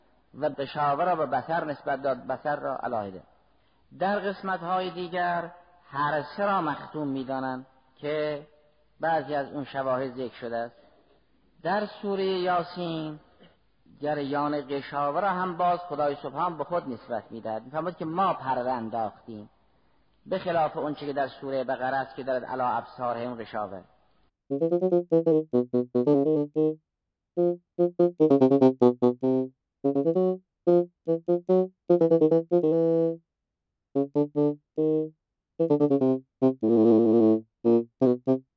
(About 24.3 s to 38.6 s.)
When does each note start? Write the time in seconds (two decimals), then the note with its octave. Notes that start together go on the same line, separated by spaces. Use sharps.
24.51 C#3
24.61 E3
24.71 F3
24.81 F#3
24.92 F3
25.12 E3
25.26 E3
25.32 D#3
25.53 B2
25.74 B2
25.94 B2
26.07 D3
26.14 C#3
26.25 D#3
26.36 D3
26.56 D#3
27.38 F3
27.79 F3
27.99 F3
28.20 D#3
28.30 C#3
28.41 C3
28.51 C#3
28.61 C3
28.82 B2
29.02 B2
29.23 C3
29.85 C#3
29.95 C#3
30.05 E3
30.16 F#3
30.67 F3
31.08 E3
31.28 F3
31.49 F#3
31.90 F3
32.01 E3
32.11 E3
32.21 D#3
32.31 E3
32.52 F3
32.63 D#3
32.72 E3
33.95 C#3
34.16 D3
34.36 D3
34.77 D#3
35.60 E3
35.70 D3
35.80 D3
35.90 C#3
36.01 C3
36.42 C3
36.63 A2
36.69 A#2
36.77 A2
36.85 A#2
36.91 A2
36.99 A#2
37.06 A2
37.13 A#2
37.20 A2
37.65 A#2
38.02 C3
38.06 B2
38.27 C3